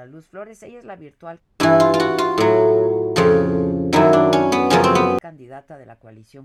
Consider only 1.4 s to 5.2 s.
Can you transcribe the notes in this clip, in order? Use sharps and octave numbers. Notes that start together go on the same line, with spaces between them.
G2 E3 E4
F4
F4
F#4
F4
A2 F#3
F2 C#3 F3
F#2 D#3 F#3 E4
D4
C#4
B3
F#2 C#3 F3 C#4
C4
B3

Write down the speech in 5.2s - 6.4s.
candidata de la coalición